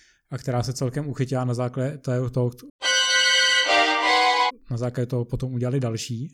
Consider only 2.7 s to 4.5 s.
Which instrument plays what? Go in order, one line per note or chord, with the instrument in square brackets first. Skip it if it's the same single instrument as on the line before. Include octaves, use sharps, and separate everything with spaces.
[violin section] C5 F#6 G6 B6 C#7
D#4 G4 A#4 D5 F5
B4 F#5 G#5 B5 C6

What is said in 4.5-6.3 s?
na základě toho potom udělali další.